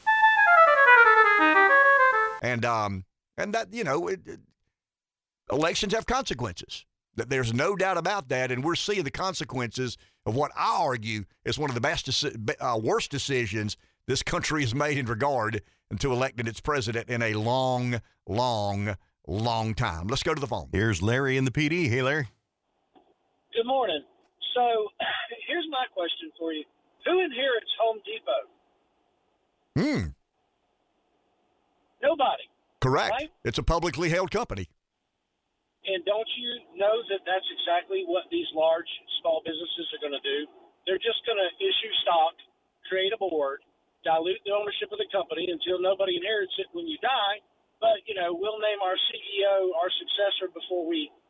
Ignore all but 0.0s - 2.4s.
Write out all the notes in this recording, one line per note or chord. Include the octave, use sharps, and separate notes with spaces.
A5
A5
G#5
F5
E5
D5
C#5
B4
A#4
A4
A4
G#4
D#4
G4
C#5
C#5
C5
A4